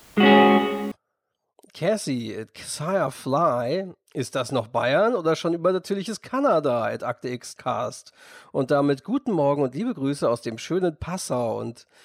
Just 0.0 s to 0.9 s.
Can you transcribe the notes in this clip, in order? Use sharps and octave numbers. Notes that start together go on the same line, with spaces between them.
G#3 C#4 F#4 G#4